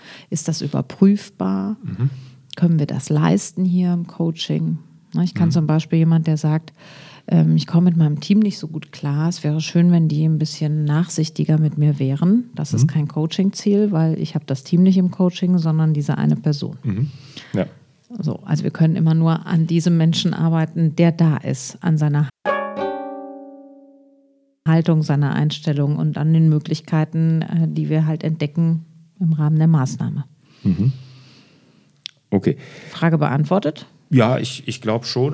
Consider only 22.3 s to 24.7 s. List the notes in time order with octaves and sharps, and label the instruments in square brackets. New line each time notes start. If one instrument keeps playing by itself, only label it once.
[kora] G#3 [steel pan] C#5 D5 G#5
[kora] C#4 D4 G4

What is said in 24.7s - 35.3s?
Haltung, seiner Einstellung und an den Möglichkeiten, äh, die wir halt entdecken im Rahmen der Maßnahme. Okay. Frage beantwortet? Ja, ich, ich glaube schon.